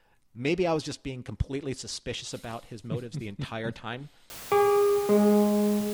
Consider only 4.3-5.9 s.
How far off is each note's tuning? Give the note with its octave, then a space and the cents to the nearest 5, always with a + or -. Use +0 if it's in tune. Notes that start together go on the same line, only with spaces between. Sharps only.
G#4 -35 D6 -25
G#3 +0 G#4 +10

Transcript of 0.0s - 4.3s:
maybe I was just being completely suspicious about his motives the entire time.